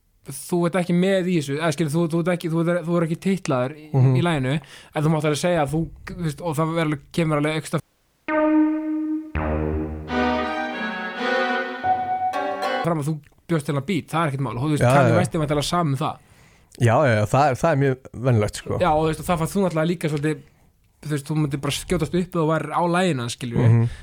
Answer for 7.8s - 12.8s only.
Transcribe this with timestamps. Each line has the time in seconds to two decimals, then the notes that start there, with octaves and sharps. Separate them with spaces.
8.28 D#4
9.35 D#2
10.09 A3 B3 D#4 G4
10.43 G5
10.73 F#3 A3 C#5
11.15 B3 C4 F#4 A#4 B4 G5
11.84 F#5
12.33 G3 C#4
12.62 B3 C4 F#4